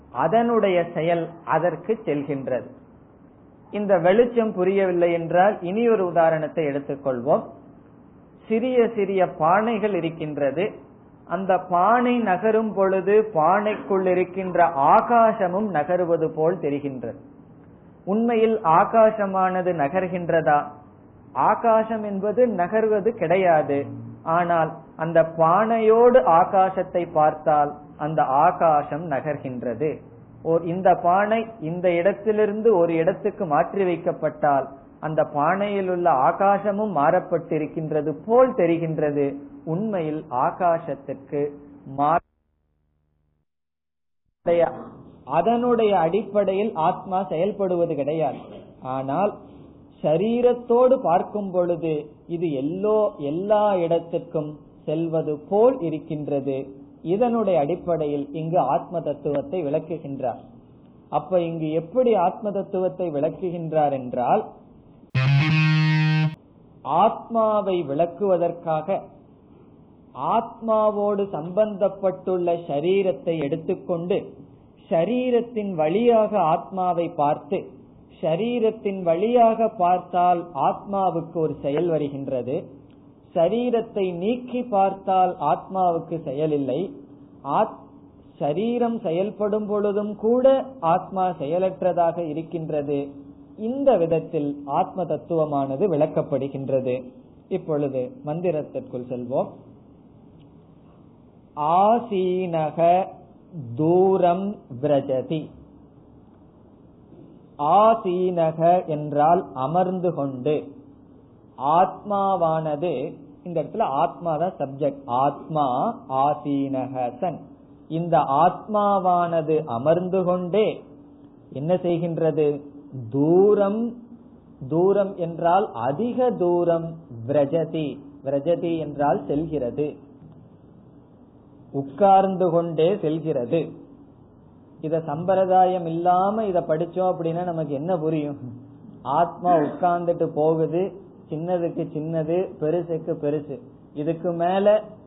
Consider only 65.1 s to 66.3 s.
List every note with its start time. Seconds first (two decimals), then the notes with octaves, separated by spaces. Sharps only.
65.16 C3
65.27 C#3
65.40 D#3
65.50 D#3